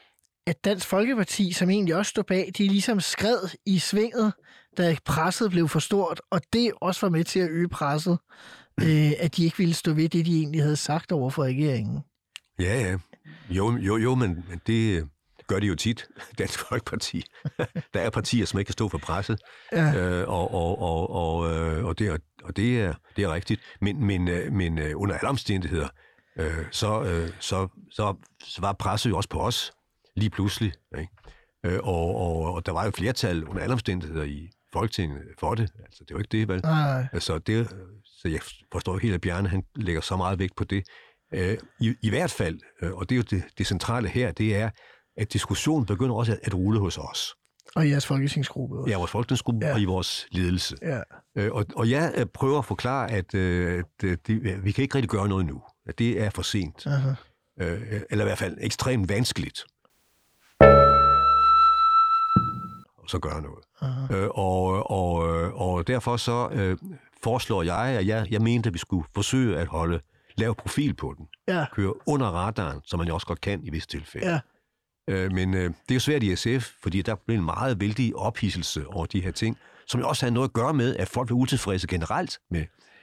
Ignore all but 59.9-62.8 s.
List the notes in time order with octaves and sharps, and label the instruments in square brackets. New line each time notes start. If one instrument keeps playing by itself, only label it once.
[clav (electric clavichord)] C#2 A4 [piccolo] E6